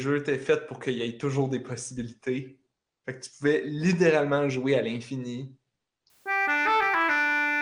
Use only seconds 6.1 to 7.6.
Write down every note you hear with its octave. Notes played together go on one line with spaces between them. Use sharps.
G4
D4
A4
G4
E4
D4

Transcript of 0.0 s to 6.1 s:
jeu était fait pour qu'il y ait toujours des possibilités. Fait que tu pouvais littéralement jouer à l'infini